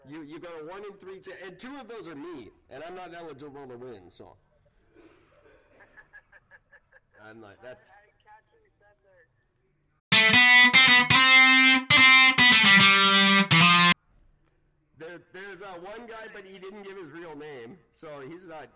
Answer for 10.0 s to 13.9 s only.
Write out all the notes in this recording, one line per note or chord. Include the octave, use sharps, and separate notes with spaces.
A3
B3
C4
B3
B3
C4
D4
C4
B3
A3
G3
G3
E3
F3